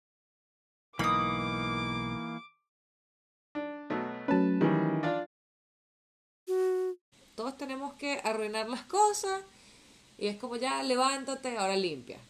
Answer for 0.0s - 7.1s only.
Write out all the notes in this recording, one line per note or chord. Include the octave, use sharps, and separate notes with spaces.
B1 G#2 E3 A#3 D#4 B5 D6 D#6
D4
B2 F#3 A3
F#3 A3 C#4 B4 A5
D#3 E3 G3
D4 F4 D5
F#4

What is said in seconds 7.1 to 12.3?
Todos tenemos que arruinar las cosas. Y es como ya, levántate, ahora limpia.